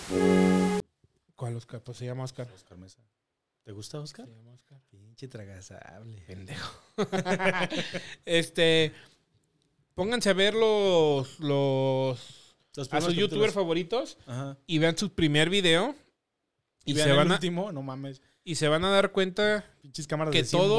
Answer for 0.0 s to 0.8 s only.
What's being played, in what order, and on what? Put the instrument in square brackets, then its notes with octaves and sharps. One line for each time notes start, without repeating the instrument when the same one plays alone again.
[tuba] F#2 [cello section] F#3 G#4